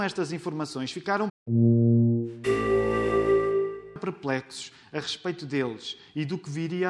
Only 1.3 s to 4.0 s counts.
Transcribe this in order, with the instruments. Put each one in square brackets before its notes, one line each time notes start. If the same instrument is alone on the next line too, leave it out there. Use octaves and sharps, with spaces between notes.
[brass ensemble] A#2
[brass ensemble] A1 [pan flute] G4